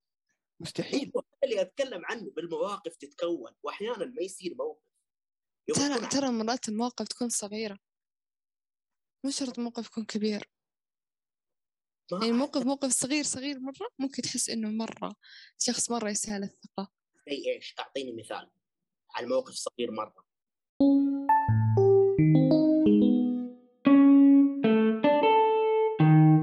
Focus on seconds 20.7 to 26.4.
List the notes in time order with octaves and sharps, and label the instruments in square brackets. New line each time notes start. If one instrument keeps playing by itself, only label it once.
[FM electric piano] C#4
A5
A2
G4
D#3
C4
D#4
G#3
B3
[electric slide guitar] C#4
A3
D4
A4
D#3